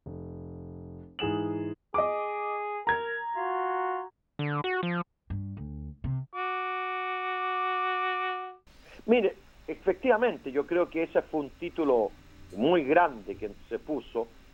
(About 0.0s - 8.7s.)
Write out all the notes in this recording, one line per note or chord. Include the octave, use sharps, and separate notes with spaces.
F1
G#2 E3 G#4 E7 F#7
G#4 D#5 D6
A#4 A#5 G#6
F4 F#4
D3
F#4
F3
G2
D2
C3
F#4 D6